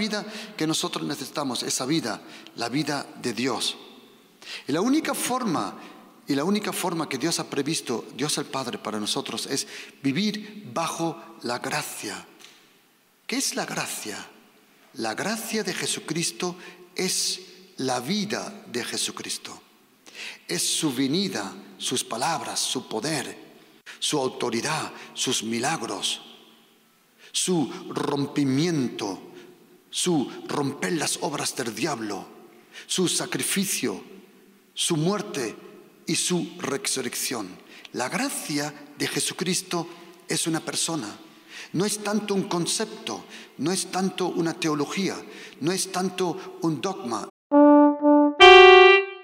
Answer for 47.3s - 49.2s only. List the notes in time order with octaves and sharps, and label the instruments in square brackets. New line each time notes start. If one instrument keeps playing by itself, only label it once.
[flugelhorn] D4
D4
[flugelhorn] F#4 [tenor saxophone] G4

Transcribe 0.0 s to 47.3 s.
vida que nosotros necesitamos, esa vida, la vida de Dios. Y la única forma, y la única forma que Dios ha previsto, Dios el Padre para nosotros, es vivir bajo la gracia. ¿Qué es la gracia? La gracia de Jesucristo es la vida de Jesucristo. Es su venida, sus palabras, su poder, su autoridad, sus milagros, su rompimiento, su romper las obras del diablo, su sacrificio, su muerte y su resurrección. La gracia de Jesucristo es una persona. No es tanto un concepto, no es tanto una teología, no es tanto un dogma,